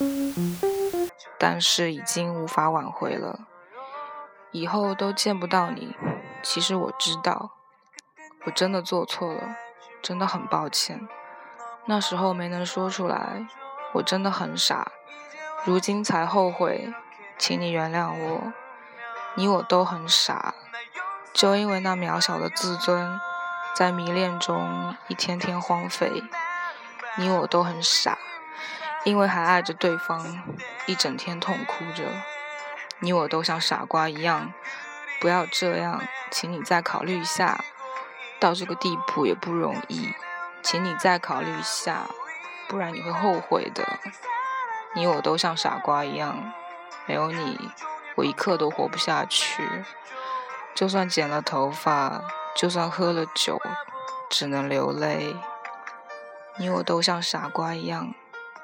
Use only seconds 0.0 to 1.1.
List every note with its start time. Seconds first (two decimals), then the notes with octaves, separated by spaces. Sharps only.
0.01 C#4
0.37 F3
0.63 G4
0.93 F4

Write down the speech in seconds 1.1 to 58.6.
但是已经无法挽回了。以后都见不到你。其实我知道，我真的做错了，真的很抱歉。那时候没能说出来，我真的很傻。如今才后悔，请你原谅我。你我都很傻，就因为那渺小的自尊，在迷恋中一天天荒废。你我都很傻，因为还爱着对方，一整天痛哭着。你我都像傻瓜一样，不要这样，请你再考虑一下。到这个地步也不容易，请你再考虑一下，不然你会后悔的。你我都像傻瓜一样，没有你，我一刻都活不下去。就算剪了头发，就算喝了酒，只能流泪。你我都像傻瓜一样，